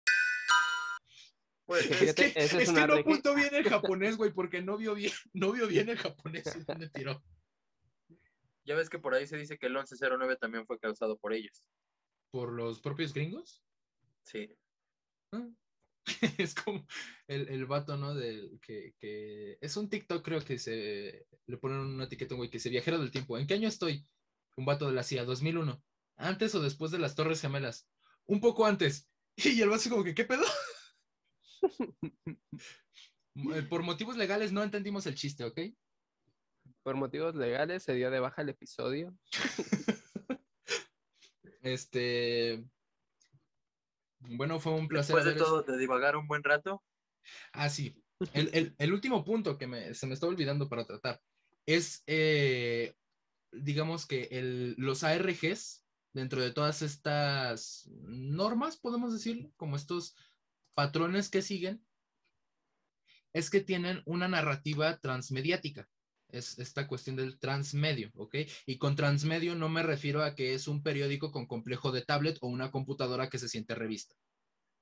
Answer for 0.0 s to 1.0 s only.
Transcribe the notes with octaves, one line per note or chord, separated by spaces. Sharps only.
F#6 G6 A6 B6 D#7
B5 D#6 F6 G6